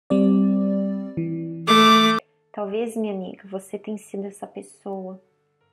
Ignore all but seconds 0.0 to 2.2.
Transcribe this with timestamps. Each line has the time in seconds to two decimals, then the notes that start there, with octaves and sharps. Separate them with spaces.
0.10 G3 C4 D5
1.17 E3
1.67 A3 D6